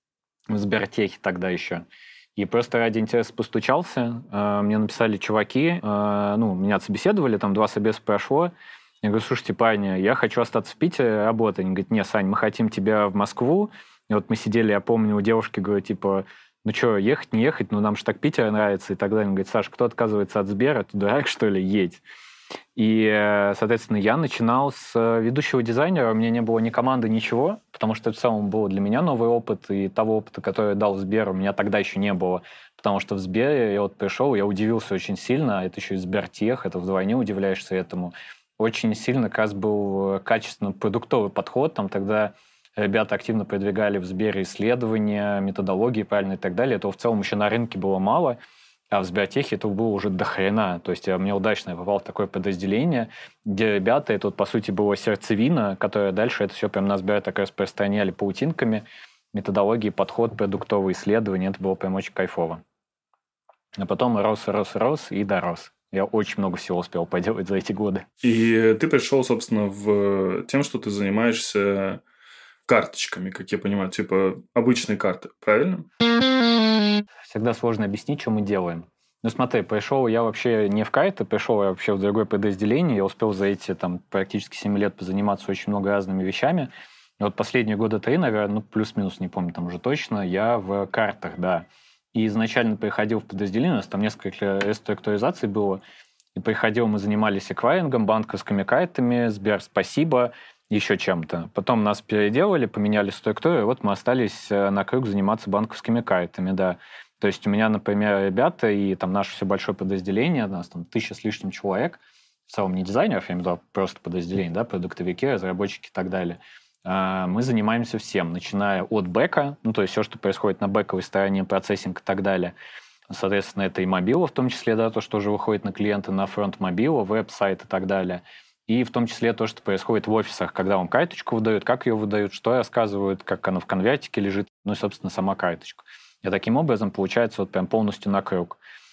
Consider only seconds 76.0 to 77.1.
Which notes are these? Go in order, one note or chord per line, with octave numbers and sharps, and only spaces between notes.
A#3
C4
A#3
A3
G#3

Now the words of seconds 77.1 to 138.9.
Всегда сложно объяснить, что мы делаем. Ну смотри, пришел я вообще не в кайт, а пришел я вообще в другое подразделение. Я успел за эти там практически 7 лет позаниматься очень много разными вещами. И вот последние года три, наверное, ну плюс-минус, не помню там уже точно, я в картах, да. И изначально приходил в подразделение, у нас там несколько реструктуризаций было. И приходил, мы занимались эквайрингом, банковскими кайтами, Сбер, спасибо, еще чем-то. Потом нас переделали, поменяли структуру, и вот мы остались э, на круг заниматься банковскими кайтами, да. То есть у меня, например, ребята и там наше все большое подразделение, у нас там тысяча с лишним человек, в целом не дизайнеров, я имею в виду, а просто подразделение, да, продуктовики, разработчики и так далее. А, мы занимаемся всем, начиная от бэка, ну, то есть все, что происходит на бэковой стороне, процессинг и так далее. Соответственно, это и мобила, в том числе, да, то, что уже выходит на клиенты на фронт мобила, веб-сайт и так далее. И в том числе то, что происходит в офисах, когда вам карточку выдают, как ее выдают, что рассказывают, как она в конвертике лежит, ну и, собственно, сама карточка. И таким образом получается вот прям полностью на круг.